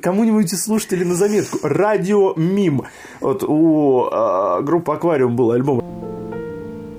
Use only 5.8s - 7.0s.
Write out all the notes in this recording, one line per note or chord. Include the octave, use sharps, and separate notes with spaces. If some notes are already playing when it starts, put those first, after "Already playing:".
Already playing: F3
A2
G#3 A4
A2
E3 A#4
G2
A3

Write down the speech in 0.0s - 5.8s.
кому-нибудь из слушателей на заметку. Радио Мим. Вот у а, группы Аквариум был альбом